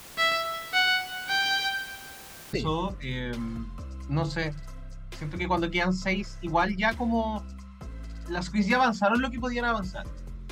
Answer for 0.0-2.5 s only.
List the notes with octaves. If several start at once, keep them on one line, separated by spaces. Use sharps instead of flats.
E5
F#5
G5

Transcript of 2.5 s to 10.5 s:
eso, eh, no sé, siento que cuando quedan 6, igual ya como las quiz ya avanzaron lo que podían avanzar.